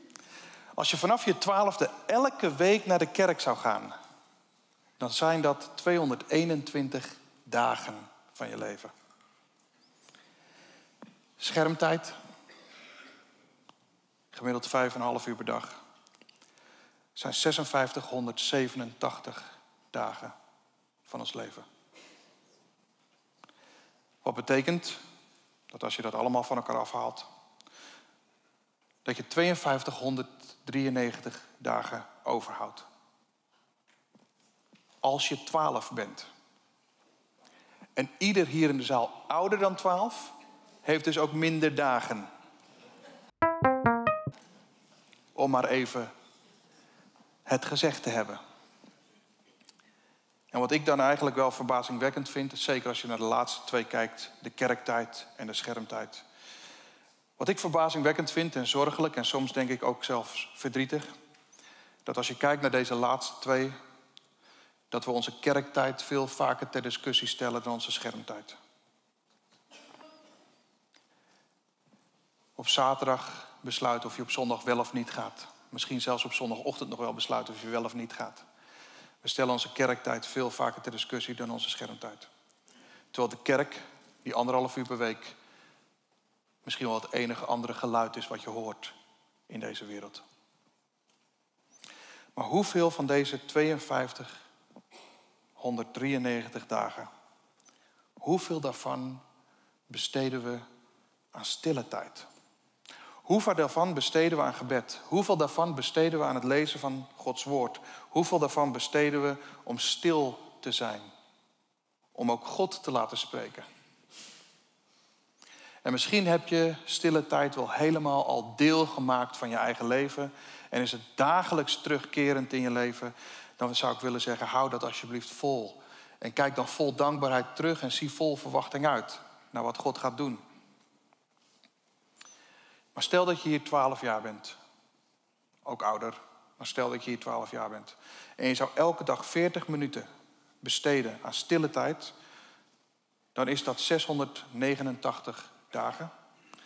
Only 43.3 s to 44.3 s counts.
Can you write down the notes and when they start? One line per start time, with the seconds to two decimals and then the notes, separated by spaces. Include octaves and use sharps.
43.42 E4
43.65 C4
43.86 A#3
44.07 D#5